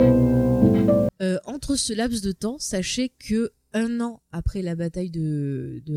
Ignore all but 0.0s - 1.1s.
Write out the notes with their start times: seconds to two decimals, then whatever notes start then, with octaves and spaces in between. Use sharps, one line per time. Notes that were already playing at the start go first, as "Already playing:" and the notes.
Already playing: C2 B2 G3 B3 C5
0.62 A2 G3 B3
0.88 D5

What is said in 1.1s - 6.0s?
Euh, entre ce laps de temps, sachez que un an après la bataille de, de